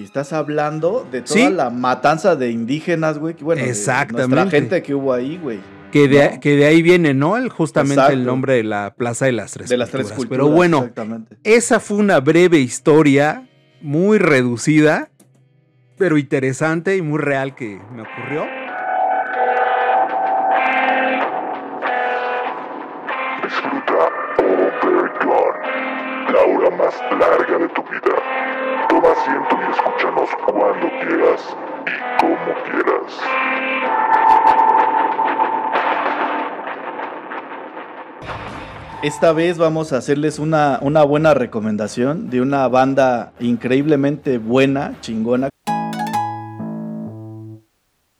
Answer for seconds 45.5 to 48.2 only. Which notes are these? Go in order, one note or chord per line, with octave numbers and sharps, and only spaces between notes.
E3 A3 G#5 B5
F#5
G#5
A5
A2 G#5 B5
E3 A3
A2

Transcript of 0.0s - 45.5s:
Estás hablando de toda Sí. la matanza de indígenas, güey. que, Bueno, de Exactamente. nuestra gente que hubo ahí, güey. Que de, No. que de ahí viene, ¿no? El, justamente Exacto. el nombre de la Plaza de las Tres De las tres Culturas. culturas. Pero bueno, Exactamente. esa fue una breve historia, muy reducida, pero interesante y muy real que me ocurrió. Esta vez vamos a hacerles una, una buena recomendación de una banda increíblemente buena, chingona,